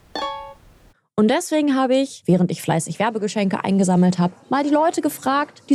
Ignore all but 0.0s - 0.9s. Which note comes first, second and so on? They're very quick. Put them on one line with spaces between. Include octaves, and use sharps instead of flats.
A5 G#5 C#5